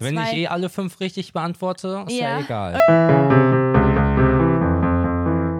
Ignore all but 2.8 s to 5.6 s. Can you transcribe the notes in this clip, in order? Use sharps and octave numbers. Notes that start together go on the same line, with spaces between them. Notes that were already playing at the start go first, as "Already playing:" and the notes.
Already playing: E5
E3
C#3
C3
C3
C#2
C#2
C3
E3
F2
F2
F2
E3